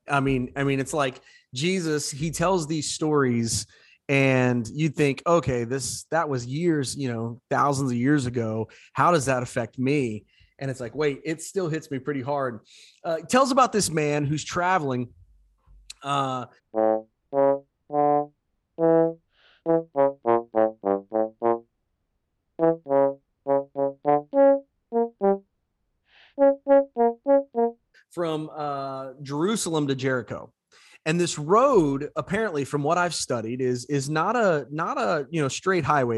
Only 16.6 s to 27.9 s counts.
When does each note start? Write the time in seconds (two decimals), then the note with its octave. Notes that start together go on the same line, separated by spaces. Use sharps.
16.76 A2
17.33 C#3
17.92 D3
18.79 E3
19.67 E3
19.96 C#3
20.26 A#2
20.55 A2
20.85 G2
21.13 A2
21.43 A#2
22.60 E3
22.88 C#3
23.48 C#3
23.77 C#3
24.06 D3
24.35 C#4
24.93 A#3
25.22 G3
26.39 C#4
26.68 C#4
26.98 A#3
27.27 C#4
27.56 A#3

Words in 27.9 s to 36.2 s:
from uh, Jerusalem to Jericho. And this road, apparently, from what I've studied, is is not a not a you know straight highway.